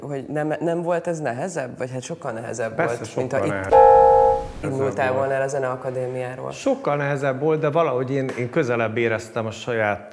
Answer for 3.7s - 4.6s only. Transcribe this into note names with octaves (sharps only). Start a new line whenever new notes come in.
A#4 C5 E5 F#5 G#5 A5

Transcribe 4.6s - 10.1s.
itt indultál volna el a Zeneakadémiáról. Sokkal nehezebb volt, de valahogy én, én közelebb éreztem a saját